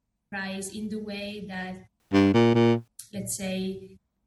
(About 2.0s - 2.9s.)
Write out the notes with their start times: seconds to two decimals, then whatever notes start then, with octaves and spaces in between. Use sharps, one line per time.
2.13 G2
2.34 A#2
2.55 A#2